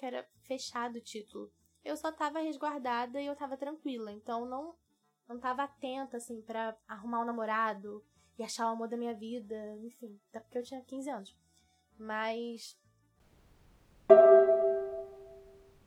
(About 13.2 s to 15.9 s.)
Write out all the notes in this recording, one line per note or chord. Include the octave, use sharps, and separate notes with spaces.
G4 E5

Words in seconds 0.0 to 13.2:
era fechado o título. Eu só tava resguardada e eu tava tranquila, então não não tava atenta assim para arrumar um namorado e achar o amor da minha vida, enfim, até porque eu tinha 15 anos. Mas